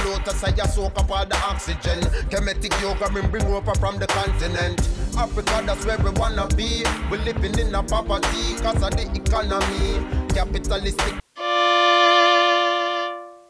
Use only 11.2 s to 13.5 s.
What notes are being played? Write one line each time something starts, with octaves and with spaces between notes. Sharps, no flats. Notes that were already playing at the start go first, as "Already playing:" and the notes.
F4 D5